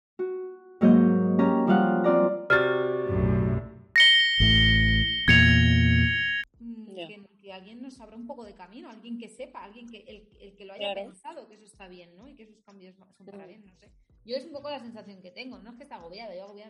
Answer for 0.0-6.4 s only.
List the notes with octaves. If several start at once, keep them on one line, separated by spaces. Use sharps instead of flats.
F#4
G#2 F#3 A#3 D#5 G6
C#4 G4 A#5
F3 G3 C#4 F5 F#5
C4 F4 D5 A#5
C3 F#4 D5 F6 A6
B1 F#2 A2
A#6 C#7 G7
A1 A2
E2 A#2 G#6 C#7 F7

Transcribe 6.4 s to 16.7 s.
mm, que, alguien nos abra un poco de camino, alguien que sepa, alguien que el, que lo haya pensado que eso está bien, ¿no? Y que esos cambios son para bien, no sé. Yo es un poco la sensación que tengo, no es que esté agobiada, yo agobiada